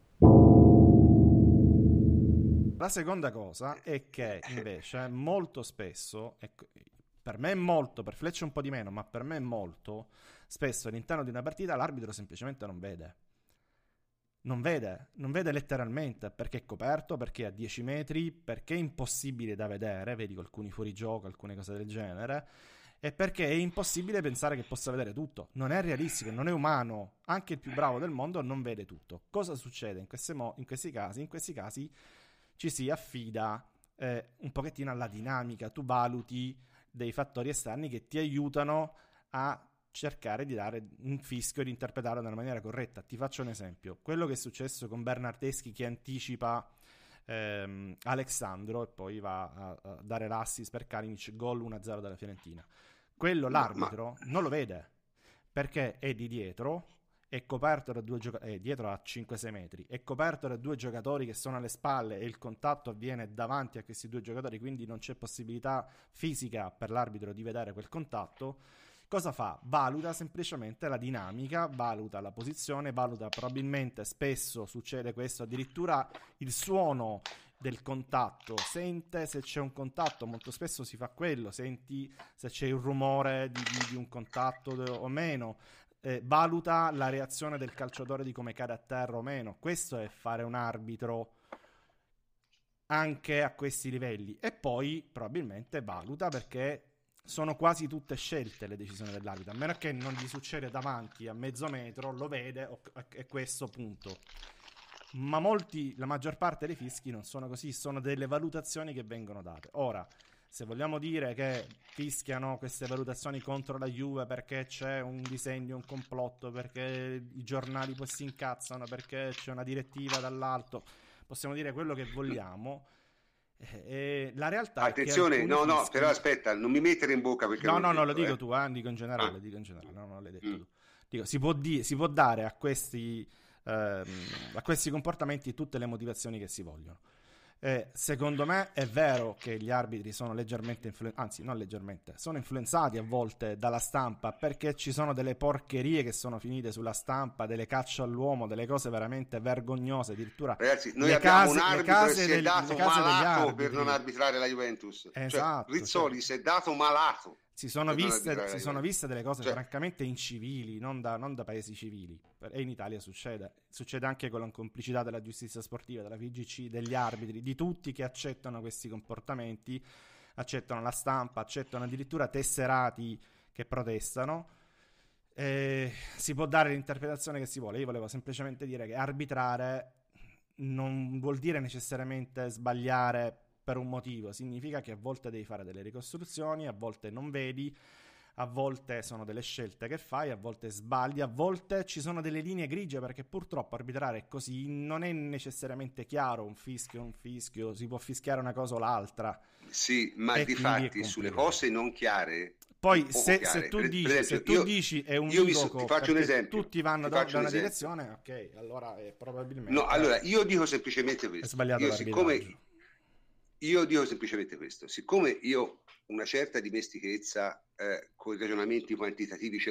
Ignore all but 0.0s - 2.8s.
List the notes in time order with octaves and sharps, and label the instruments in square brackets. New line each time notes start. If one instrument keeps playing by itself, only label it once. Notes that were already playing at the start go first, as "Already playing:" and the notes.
[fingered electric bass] E1 D#2 A2 C3